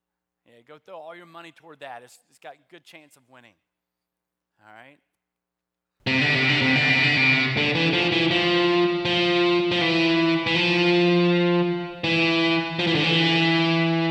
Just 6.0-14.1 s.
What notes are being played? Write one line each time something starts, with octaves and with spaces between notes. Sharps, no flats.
C3
D3
C3
D3
C3
D3
C3
D3
C3
D3
E3
F3
E3
F3
F3
F3
E3
E3
F3
E3
F3
E3
D3
E3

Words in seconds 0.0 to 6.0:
Yeah, go throw all your money toward that. It's, it's got a good chance of winning. All right.